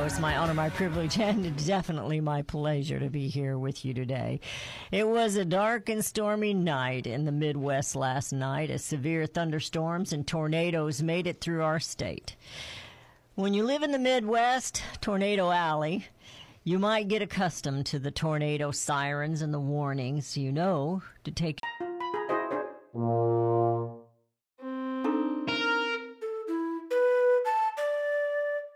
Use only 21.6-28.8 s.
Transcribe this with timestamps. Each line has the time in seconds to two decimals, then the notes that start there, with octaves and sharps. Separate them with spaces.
21.63 A#5
21.80 F4
22.00 B5
22.14 G#4 A#5
22.28 E4 F#4 G#4 C5 D#5 E5
22.51 D4 G#4 C5 C#5
22.95 A#2
24.60 C4
25.04 D4 D#4 A4
25.48 A#4
26.22 A4
26.48 E4
26.91 B4
27.45 A5
27.77 D5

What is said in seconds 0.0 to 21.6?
It's my honor, my privilege, and definitely my pleasure to be here with you today. It was a dark and stormy night in the Midwest last night as severe thunderstorms and tornadoes made it through our state. When you live in the Midwest, Tornado Alley, you might get accustomed to the tornado sirens and the warnings you know to take